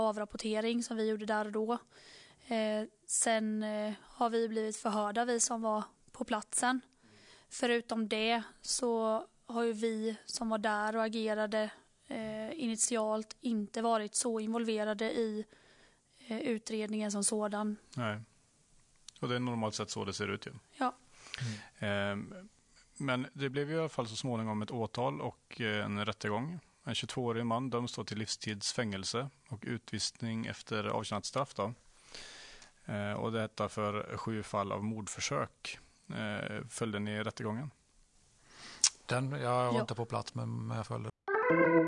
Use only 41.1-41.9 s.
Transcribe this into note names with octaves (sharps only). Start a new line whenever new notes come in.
G4
A4
B4
E3 C5
E3 B4